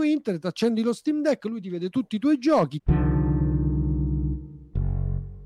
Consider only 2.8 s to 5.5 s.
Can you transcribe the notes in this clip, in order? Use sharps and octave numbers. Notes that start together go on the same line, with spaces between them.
C2 D3 D#3 F3
F#1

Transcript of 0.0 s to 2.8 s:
internet, accendi lo Steam Deck, lui ti vede tutti i tuoi giochi,